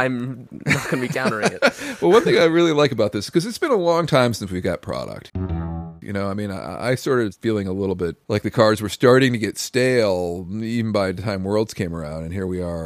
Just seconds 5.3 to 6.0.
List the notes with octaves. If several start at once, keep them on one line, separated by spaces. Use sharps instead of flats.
F#2
E2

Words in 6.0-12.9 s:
You know, I mean, I, I started feeling a little bit like the cards were starting to get stale even by the time Worlds came around, and here we are